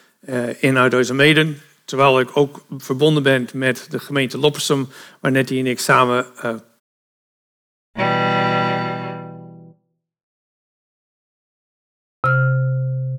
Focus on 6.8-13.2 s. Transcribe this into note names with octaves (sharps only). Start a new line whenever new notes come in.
B2 E3 G3
C3 F6